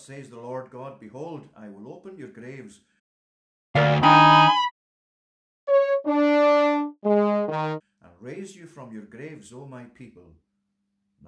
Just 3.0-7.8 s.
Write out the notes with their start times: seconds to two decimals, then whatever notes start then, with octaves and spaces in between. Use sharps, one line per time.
3.75 D2 A#4 D5 F5
4.03 D#3 D4 D#4 G5 G#5 B5
5.68 C#5
6.06 D4
7.04 G#3
7.48 D#3